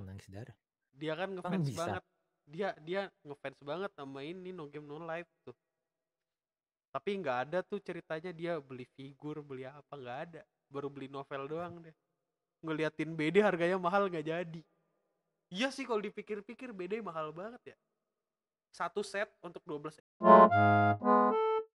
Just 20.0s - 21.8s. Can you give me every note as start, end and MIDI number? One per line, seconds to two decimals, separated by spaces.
20.23 20.44 54
20.23 20.44 56
20.23 20.44 57
20.23 20.44 65
20.51 20.91 44
20.51 20.91 77
21.02 21.29 56
21.02 21.29 59
21.30 21.58 69